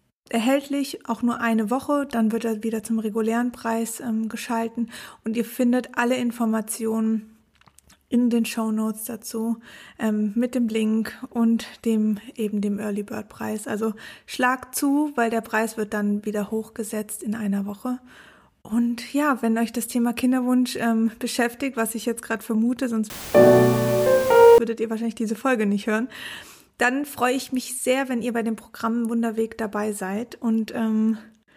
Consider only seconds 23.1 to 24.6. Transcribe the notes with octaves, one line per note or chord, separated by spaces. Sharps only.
B2 F#3 A3 D5
C5
A#4